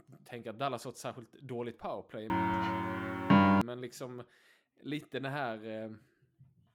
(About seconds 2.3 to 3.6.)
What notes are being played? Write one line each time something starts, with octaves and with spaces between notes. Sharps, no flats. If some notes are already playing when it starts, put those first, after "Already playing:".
Already playing: F#2 A2
G2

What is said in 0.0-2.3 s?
tänker att Dallas har ett särskilt dåligt powerplay,